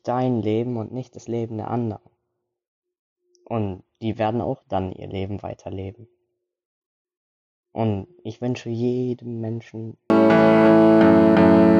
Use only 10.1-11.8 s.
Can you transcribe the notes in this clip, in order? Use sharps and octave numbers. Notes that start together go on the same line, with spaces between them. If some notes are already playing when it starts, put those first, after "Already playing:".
Already playing: A2 G3 C#4
E3
E3
F#2
F#2 A2